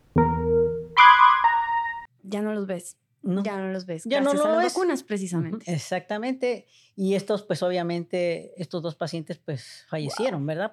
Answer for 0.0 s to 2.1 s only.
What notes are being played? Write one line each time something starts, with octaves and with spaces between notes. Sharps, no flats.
E2 A#4
B5 C6 D6 D#6 F#6 G#6
A#5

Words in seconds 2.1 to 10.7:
ya no los ves. Ya no los ves. Ya no lo las vacunas, precisamente. Exactamente. Y estos, pues obviamente, estos dos pacientes, pues fallecieron, ¿verdad?